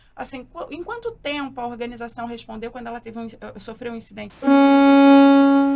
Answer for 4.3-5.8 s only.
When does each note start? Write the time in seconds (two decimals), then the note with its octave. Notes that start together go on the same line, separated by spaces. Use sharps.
4.45 C#4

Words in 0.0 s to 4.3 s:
assim, em quanto tempo a organização respondeu quando ela teve um, eh, sofreu um incidente